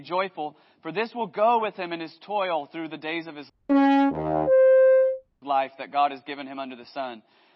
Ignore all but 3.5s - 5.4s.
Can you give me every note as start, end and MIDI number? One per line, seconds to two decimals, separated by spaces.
3.70 4.06 61
4.11 4.47 39
4.47 5.11 72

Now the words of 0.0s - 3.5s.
joyful, for this will go with him in his toil through the days of his